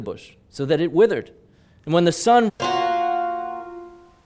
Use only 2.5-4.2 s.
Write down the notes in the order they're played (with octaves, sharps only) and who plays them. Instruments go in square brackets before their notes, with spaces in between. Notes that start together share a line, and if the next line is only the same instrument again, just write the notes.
[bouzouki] A#3 F4 F#4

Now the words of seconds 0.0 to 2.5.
bush so that it withered. And when the sun